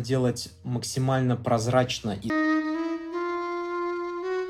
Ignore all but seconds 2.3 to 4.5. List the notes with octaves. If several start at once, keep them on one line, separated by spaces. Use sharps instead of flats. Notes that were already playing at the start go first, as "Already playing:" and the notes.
Already playing: D#4
D#4
E4
F4
F#4